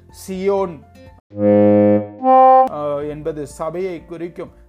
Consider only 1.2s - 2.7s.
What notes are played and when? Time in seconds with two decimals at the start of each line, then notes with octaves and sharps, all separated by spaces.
1.33 G#2
2.21 C4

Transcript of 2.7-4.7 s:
என்பது சபையை குறிக்கும்.